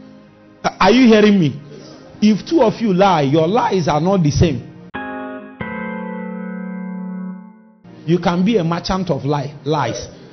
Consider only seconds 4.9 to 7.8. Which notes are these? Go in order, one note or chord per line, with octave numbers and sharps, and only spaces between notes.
G#3 C4 F#4 G#5
F#3 A3 B4 C5